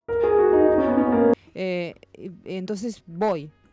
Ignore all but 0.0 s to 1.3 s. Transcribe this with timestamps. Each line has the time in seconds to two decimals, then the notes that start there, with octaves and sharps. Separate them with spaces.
0.08 A#4
0.23 G#4
0.38 F#4
0.53 D#4
0.67 D#4
0.78 C#4
0.88 B3
0.97 C#4
1.12 A#3